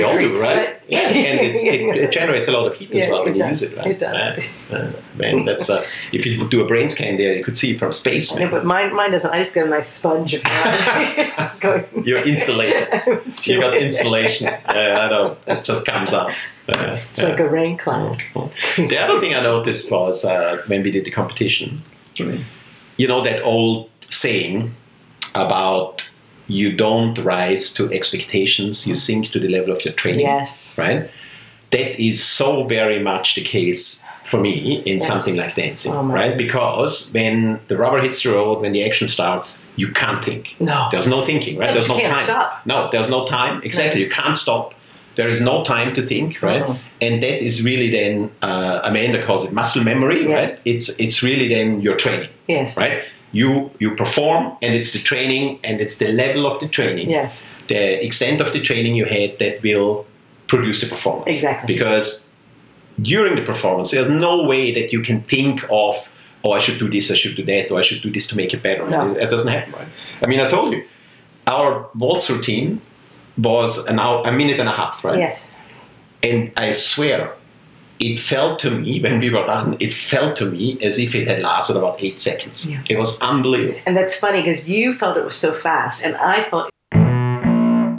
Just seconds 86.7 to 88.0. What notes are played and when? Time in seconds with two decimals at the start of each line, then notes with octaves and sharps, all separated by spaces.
86.94 A2 E3
87.06 B2
87.44 F3 A#3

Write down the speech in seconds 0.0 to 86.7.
all do, right? Yeah, and it, it generates a lot of heat as well when you does. use it, right? It does. Yeah. Uh, man, that's uh, if you do a brain scan there, you could see it from space. Yeah, but mine, mine doesn't. I just get a nice sponge. And going. You're insulated. You got insulation. Yeah, I know. It just comes up. Uh, It's like a rain cloud. the other thing I noticed was uh, when we did the competition, you know that old saying about you don't rise to expectations, you sink to the level of your training. Yes. right? That is so very much the case for me in Yes. something like dancing, Oh right? goodness. Because when the rubber hits the road, when the action starts, you can't think. No. There's no thinking, right? No, there's you no can't time. stop. No, there's no time. Exactly. You can't stop. There is no time to think, right? And that is really then uh, Amanda calls it muscle memory, Yes. right? It's it's really then your training, Yes. right? You you perform, and it's the training, and it's the level of the training, Yes. the extent of the training you had that will produce the performance. Exactly. Because during the performance, there's no way that you can think of, oh, I should do this, I should do that, or I should do this to make it better. No. It, it doesn't happen, right? I mean, I told you, our waltz routine was an hour, a minute and a half, right? Yes. And I swear, it felt to me when we were done, it felt to me as if it had lasted about eight seconds. Yeah. It was unbelievable. And that's funny because you felt it was so fast, and I felt